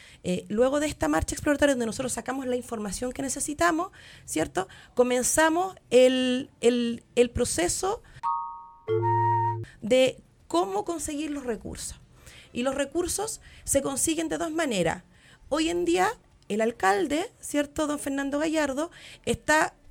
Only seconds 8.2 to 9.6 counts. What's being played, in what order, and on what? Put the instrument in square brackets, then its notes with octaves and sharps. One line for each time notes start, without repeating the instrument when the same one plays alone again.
[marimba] A#5 C#6 D#6
[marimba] A2 F4 [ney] A4
[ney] A#5